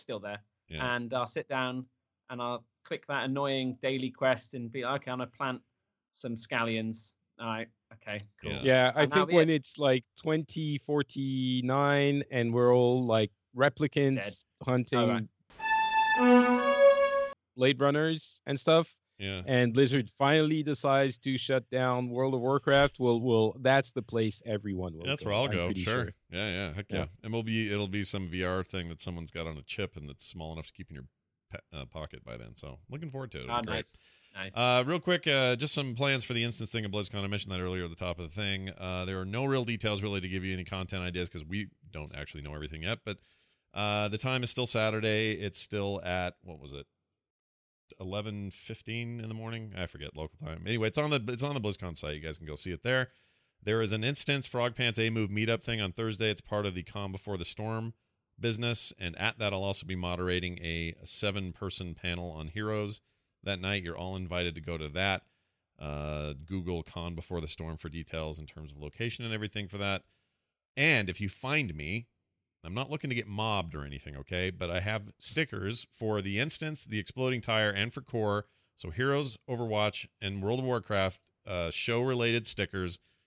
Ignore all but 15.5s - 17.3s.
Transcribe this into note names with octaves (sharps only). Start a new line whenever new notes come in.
A5
B3
C#5